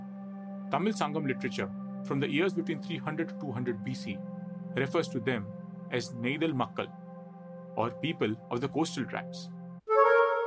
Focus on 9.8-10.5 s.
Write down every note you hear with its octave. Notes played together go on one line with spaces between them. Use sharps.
A4
C#5
A#4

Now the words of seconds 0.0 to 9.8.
Tamil Sangam literature from the years between 300 to 200 BC refers to them as Neidal Makkal, or people of the coastal tribes.